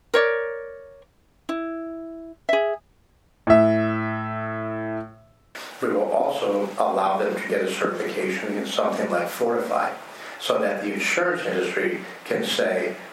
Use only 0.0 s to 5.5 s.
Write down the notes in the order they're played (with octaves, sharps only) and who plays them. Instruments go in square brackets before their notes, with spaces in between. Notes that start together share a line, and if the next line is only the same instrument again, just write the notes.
[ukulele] A#4 C#5 D5
E4
G#4 E5
[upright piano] A2 E5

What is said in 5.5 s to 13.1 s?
we will also allow them to get a certification in something like Fortified, so that the insurance industry can say,